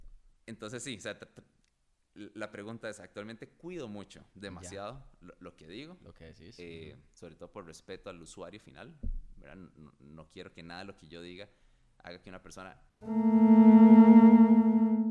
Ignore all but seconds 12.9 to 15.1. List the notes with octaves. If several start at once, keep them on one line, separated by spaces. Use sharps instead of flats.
A3 A#3